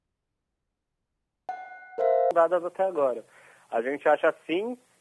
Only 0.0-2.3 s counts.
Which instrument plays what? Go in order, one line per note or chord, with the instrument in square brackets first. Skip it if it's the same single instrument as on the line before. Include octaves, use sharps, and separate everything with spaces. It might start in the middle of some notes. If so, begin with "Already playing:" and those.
[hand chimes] F#5
A#4 C5 E5 F5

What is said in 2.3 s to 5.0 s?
dadas até agora. A gente acha sim